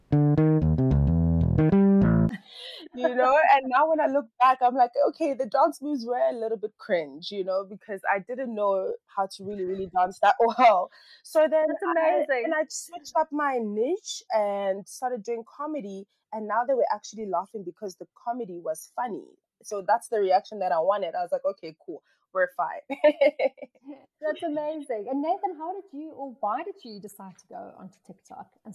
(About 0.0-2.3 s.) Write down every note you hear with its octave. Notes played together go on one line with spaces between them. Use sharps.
D3
D#3
D#2
C3
C#2
E2
E1
D#3
G3
A1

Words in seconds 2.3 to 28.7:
you know? And now when I look back, I'm like, okay, the dance moves were a little bit cringe, you know, because I didn't didn't know how to really, really dance that well. So then That's amazing. I, and I switched up my niche and started doing comedy. And now they were actually laughing because the comedy was funny. So that's the reaction that I wanted. I was like, okay, cool, we're fine. That's amazing. And Nathan, how did you or why did you decide to go onto TikTok and